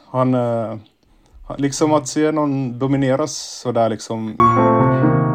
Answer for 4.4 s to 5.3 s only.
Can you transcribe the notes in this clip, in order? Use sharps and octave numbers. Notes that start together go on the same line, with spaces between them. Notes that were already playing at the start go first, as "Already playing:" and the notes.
Already playing: A#2 C#6
A3 C4
C3
D#3 A#3